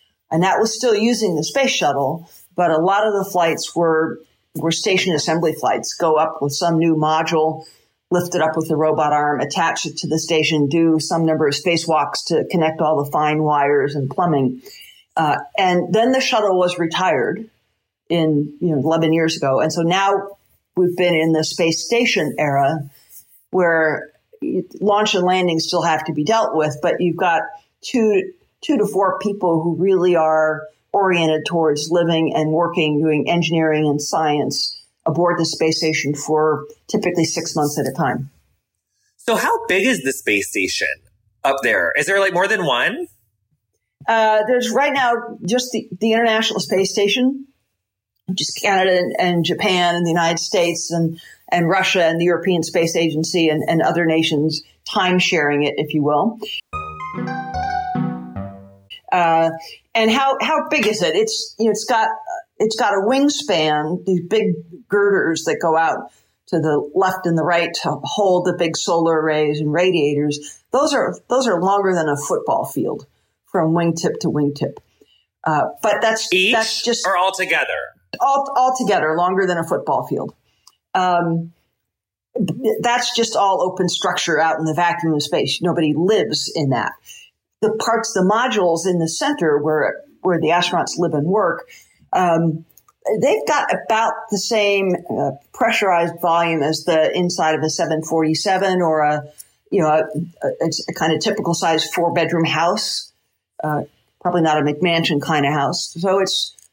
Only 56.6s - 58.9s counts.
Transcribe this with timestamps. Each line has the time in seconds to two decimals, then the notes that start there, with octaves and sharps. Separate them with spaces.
56.73 D#2 D#6
57.00 C6
57.14 D#3 F#3 B3
57.27 G5
57.54 D#2 F#5
57.63 G5
57.70 F#5
57.95 D#3 F#3 B3
58.36 G2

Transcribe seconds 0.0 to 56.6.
And that was still using the space shuttle, but a lot of the flights were, were station assembly flights, go up with some new module, lift it up with a robot arm, attach it to the station, do some number of spacewalks to connect all the fine wires and plumbing. Uh, and then the shuttle was retired in, you know, 11 years ago. And so now we've been in the space station era where launch and landing still have to be dealt with, but you've got two, two to four people who really are oriented towards living and working, doing engineering and science aboard the space station for typically six months at a time. So, how big is the space station up there? Is there like more than one? Uh, there's right now just the, the International Space Station, is Canada and, and, Japan and the United States and, and Russia and the European Space Agency and, and other nations time sharing it, if you will.